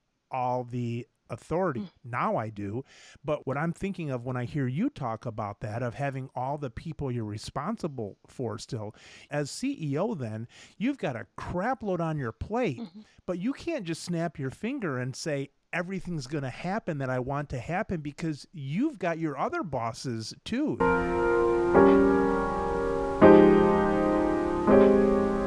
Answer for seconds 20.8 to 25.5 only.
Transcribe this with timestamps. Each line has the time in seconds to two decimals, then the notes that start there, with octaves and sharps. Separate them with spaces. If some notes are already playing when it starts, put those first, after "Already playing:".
Already playing: F3 C4 F4 A#4
21.74 G3 C#4 G4 A#4
23.21 F3 G#3 D#4 G4 C5
24.67 G#3 C4 G4 C#5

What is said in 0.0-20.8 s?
all the authority. Mm. Now I do. But what I'm thinking of when I hear you talk about that, of having all the people you're responsible for still, as CEO, then you've got a crap load on your plate, mm-hmm. but you can't just snap your finger and say, everything's going to happen that I want to happen because you've got your other bosses too.